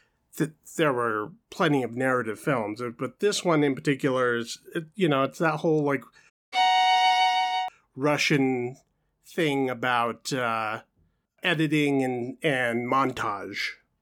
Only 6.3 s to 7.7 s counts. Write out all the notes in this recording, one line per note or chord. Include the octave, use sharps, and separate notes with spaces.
F#5 A#5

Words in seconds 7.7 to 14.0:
russian thing about uh, editing and and montage